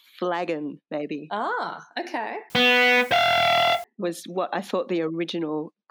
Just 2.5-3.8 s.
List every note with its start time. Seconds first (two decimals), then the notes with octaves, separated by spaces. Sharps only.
2.55 B3
3.12 E5 F5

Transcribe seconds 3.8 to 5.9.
Was what I thought the original